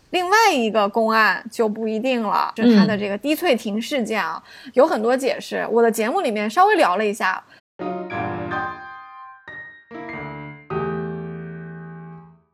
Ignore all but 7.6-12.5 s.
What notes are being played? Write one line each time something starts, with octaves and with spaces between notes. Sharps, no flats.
F#3 D#4 F4 D#5
E2 G2 A#2 F4 G#6 D7
G5 C6 D#6 G6 A6
A#6
A#3 E4
D2 C7
E2 A3 G4 D#6